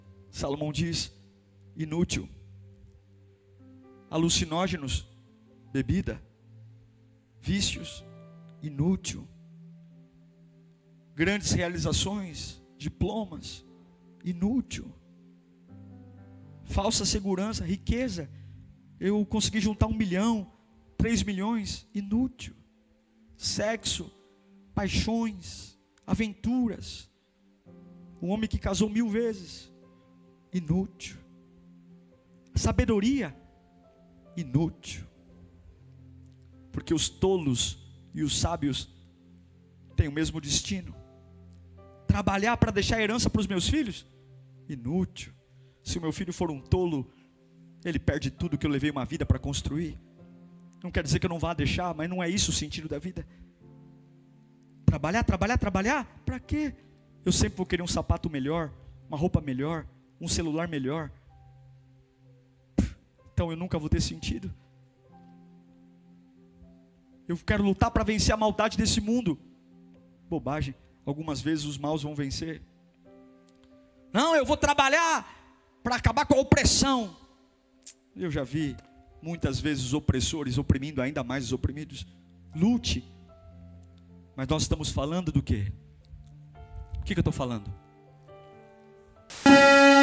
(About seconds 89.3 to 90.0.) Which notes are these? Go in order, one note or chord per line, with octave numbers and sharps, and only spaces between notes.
C#4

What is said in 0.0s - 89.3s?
Salomão diz, inútil. Alucinógenos, bebida. Vícios, inútil. Grandes realizações, diplomas, inútil. Falsa segurança, riqueza. Eu consegui juntar um milhão, 3 milhões, inútil. Sexo, paixões, aventuras. Um homem que casou mil vezes, inútil. Sabedoria, inútil. Porque os tolos e os sábios têm o mesmo destino. Trabalhar para deixar herança para os meus filhos? Inútil. Se o meu filho for um tolo, ele perde tudo que eu levei uma vida para construir. Não quer dizer que eu não vá deixar, mas não é isso o sentido da vida. Trabalhar, trabalhar, trabalhar, para quê? Eu sempre vou querer um sapato melhor, uma roupa melhor, um celular melhor. Então eu nunca vou ter sentido. Eu quero lutar para vencer a maldade desse mundo. Bobagem. Algumas vezes os maus vão vencer. Não, eu vou trabalhar para acabar com a opressão. Eu já vi muitas vezes os opressores oprimindo ainda mais os oprimidos. Lute. Mas nós estamos falando do quê? O que, eu estou falando?